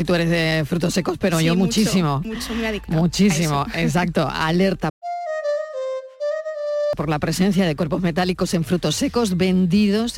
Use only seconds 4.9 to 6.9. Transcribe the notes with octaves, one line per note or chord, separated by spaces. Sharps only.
F5
D#5
D5
D#5
C5
D5
D#5
D#5
D5